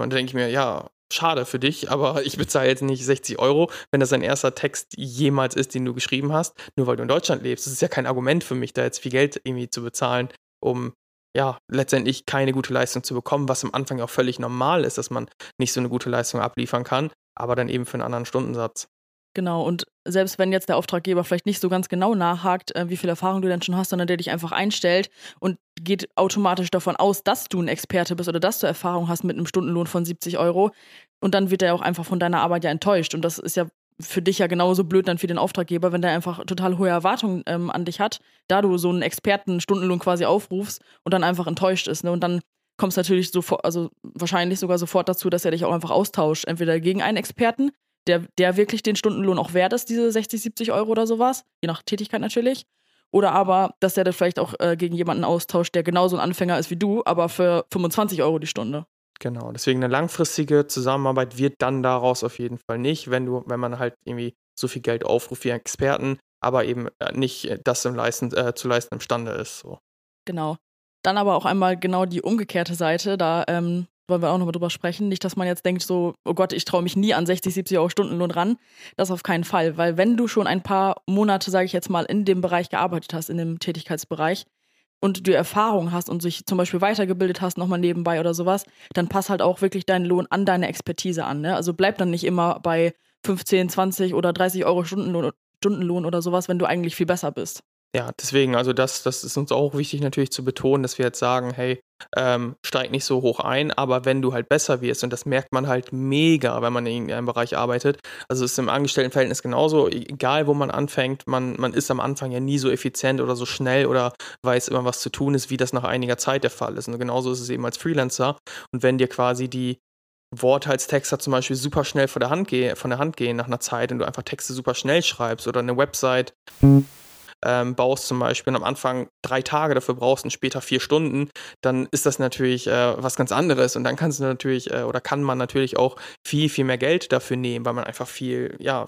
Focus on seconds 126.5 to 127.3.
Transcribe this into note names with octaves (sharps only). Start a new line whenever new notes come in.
C#3